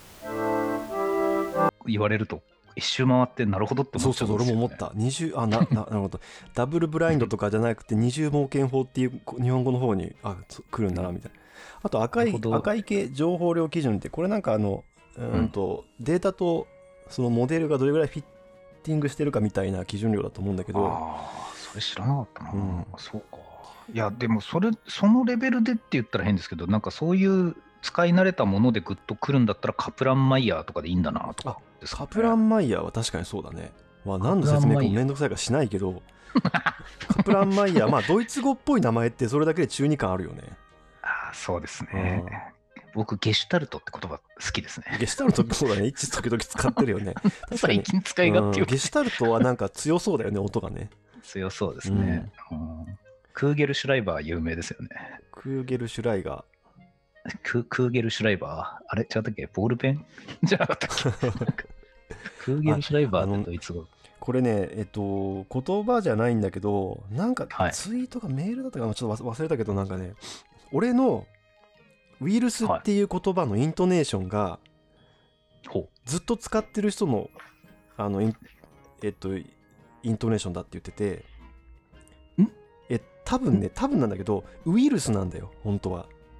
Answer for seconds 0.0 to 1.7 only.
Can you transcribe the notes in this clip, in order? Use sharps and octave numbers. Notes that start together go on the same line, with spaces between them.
A2 A3 D4 C5 E5
G3 E4 G4 E5
E3 G3 D4 G4 C5